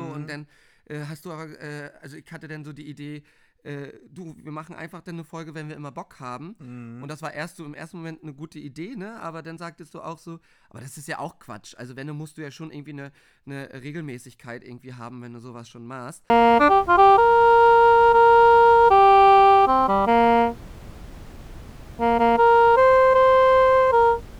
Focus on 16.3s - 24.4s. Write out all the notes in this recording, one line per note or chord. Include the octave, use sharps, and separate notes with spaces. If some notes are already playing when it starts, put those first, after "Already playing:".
Already playing: A#3
D4
G4
F4
G4
A#4
A#4
G4
C4
G3
A#3
A#3
A#3
A#4
C5
C5
A#4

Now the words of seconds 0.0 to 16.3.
Mhm. Und dann äh, hast du aber, äh, also ich hatte dann so die Idee, äh, du, wir machen einfach dann eine Folge, wenn wir immer Bock haben. Mhm. Und das war erst so im ersten Moment eine gute Idee, ne? Aber dann sagtest du auch so, aber das ist ja auch Quatsch. Also wenn du musst du ja schon irgendwie eine, eine Regelmäßigkeit irgendwie haben, wenn du sowas schon machst.